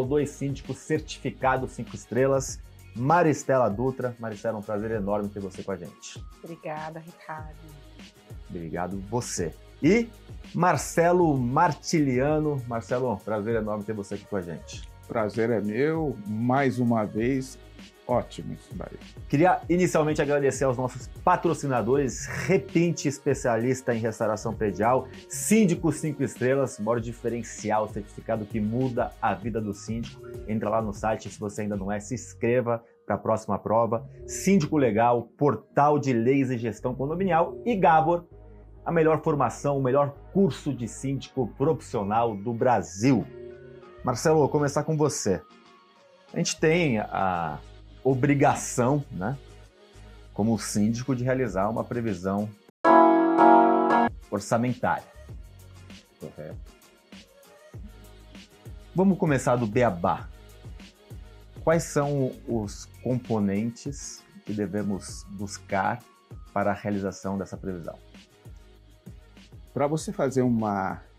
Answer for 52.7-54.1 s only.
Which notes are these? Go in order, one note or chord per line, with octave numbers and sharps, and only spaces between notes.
F#3 A#3 C#4 E4 C#5
F#3 A#3 C#4 E4
F#3 A#3 C#5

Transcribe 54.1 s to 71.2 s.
orçamentária. Correto. Vamos começar do beabá. Quais são os componentes que devemos buscar para a realização dessa previsão? Para você fazer uma